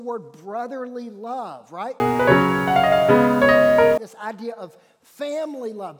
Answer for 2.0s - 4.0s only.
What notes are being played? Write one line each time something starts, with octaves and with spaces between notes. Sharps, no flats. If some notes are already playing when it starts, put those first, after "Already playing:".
Already playing: B2 A#3 F#4 G#4 A#4
B4
C#3 F#3 C#4 C#5
F#5
F5
D#5
F5
C#3 G#3 B3
C#5
D#5
A#4